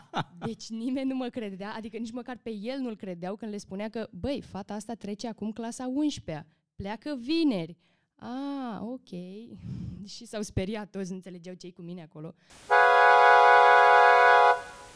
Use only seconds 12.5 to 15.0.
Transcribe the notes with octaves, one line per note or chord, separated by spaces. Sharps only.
G#4 B4 C#5 F5 F#5 G#5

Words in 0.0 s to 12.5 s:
Deci nimeni nu mă credea, adică nici măcar pe el nu-l credeau când le spunea că, băi, fata asta trece acum clasa 11-a, pleacă vineri. Ah, ok. și s-au speriat toți, nu înțelegeau ce cu mine acolo.